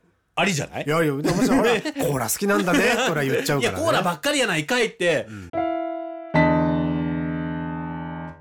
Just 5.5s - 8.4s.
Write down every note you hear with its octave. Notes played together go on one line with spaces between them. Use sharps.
E4 F5
E2 D3 D#5 A5 B6